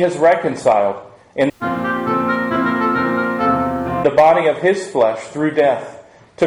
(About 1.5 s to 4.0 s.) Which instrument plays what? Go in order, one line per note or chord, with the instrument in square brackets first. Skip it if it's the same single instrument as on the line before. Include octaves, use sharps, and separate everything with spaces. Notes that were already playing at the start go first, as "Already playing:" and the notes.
[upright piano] A#2 F3 C4 [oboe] F4
[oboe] G4
[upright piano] A#2 F3 C4 [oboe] A4
[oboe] A#4
[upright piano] A#2 F3 C4 [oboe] E4
[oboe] A#4
A4
[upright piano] A#2 F3 C4 [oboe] A#4
[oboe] A#4
[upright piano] E2 C3 F3 C4 F4 [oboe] A4
[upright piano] C3 F3 C4 F4